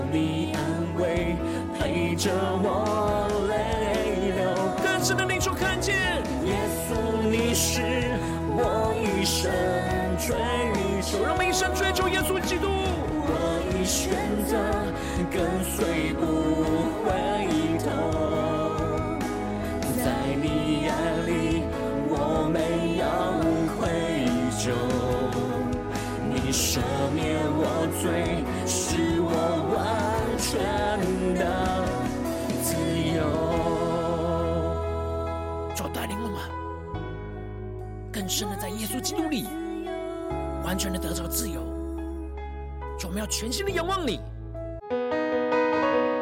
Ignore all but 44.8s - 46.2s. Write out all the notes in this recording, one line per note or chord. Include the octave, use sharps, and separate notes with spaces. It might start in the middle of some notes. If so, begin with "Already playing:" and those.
Already playing: G#4
B3
D#4
B3
D#4 B4
D#4 B4
C#5
B3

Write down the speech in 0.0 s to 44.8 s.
你安慰，陪着我泪流。更深的领受看见，耶稣，你是我一生追求，让我们一生追求耶稣基督。我已选择跟随不回头，在你眼里我没有愧疚，你赦免我罪，使我深的在耶稣基督里，完全的得着自由。我们要全心的仰望你，